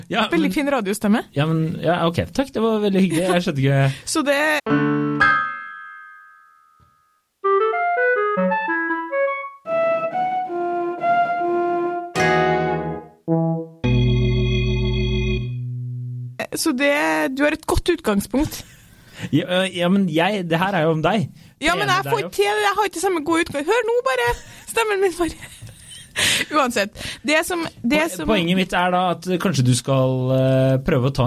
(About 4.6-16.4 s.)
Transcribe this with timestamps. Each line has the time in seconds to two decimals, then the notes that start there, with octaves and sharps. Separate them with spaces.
4.66 D3 A3
5.20 D#6 E6 G6 G#6 C7
7.45 G4
7.60 A4
7.73 F5
7.97 B4
8.16 G#4
8.37 F#3
8.51 A5
8.68 E4
8.90 E4
9.12 C#5
9.27 C#6
9.68 E5
10.13 F#5
10.48 F4
11.00 F5
11.41 F4
12.15 D#2 E3 F#4 G#4 D#5
13.28 E3
13.84 A1 B2 G#3 F#4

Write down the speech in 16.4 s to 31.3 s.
så det Du har et godt utgangspunkt. Ja, ja men jeg, det her er jo om deg. Ja, men jeg får til Jeg har ikke samme gode utgang. Hør nå, bare! Stemmen min bare Uansett. Det som, det som Poenget mitt er da at kanskje du skal prøve å ta